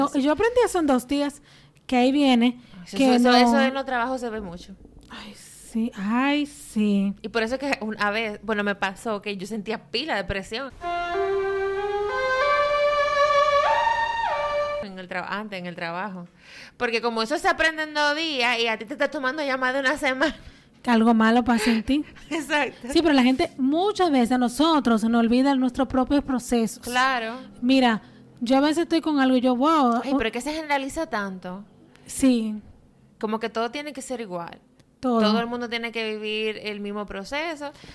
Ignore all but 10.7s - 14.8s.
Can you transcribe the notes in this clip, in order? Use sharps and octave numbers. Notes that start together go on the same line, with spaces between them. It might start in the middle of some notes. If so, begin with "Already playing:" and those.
F4
G4
G#4
C5
D5
D5
A#5
A#5
D5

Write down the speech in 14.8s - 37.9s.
en el antes en el trabajo. Porque como eso se aprende en dos días y a ti te está tomando ya más de una semana. Que algo malo pasa en ti. Exacto. Sí, pero la gente, muchas veces a nosotros se nos olvidan nuestros propios procesos. Claro. Mira, yo a veces estoy con algo y yo, wow. Ay, pero es que se generaliza tanto. Sí, Como que todo tiene que ser igual. todo. Todo el mundo tiene que vivir el mismo proceso.